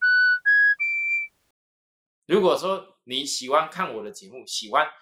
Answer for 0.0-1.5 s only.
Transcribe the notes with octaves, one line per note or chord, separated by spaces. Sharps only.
F#6
G#6
D7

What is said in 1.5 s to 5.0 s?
如果说你喜欢看我的节目，喜欢